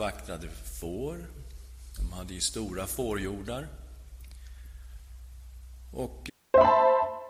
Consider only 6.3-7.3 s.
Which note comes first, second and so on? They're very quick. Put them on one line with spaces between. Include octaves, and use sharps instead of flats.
C5 E5 B5 A5